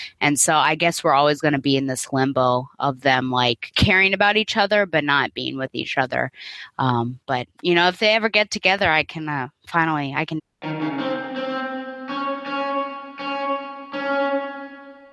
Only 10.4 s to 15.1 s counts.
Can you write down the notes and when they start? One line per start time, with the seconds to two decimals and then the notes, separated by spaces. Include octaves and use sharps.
10.63 D#3
10.81 C#3
10.99 C4
11.36 C4
12.09 C#4
12.46 C#4
13.19 C#4
13.93 C#4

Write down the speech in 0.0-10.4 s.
And so I guess we're always going to be in this limbo of them like caring about each other but not being with each other. Um, but you know, if they ever get together, I can uh, finally I can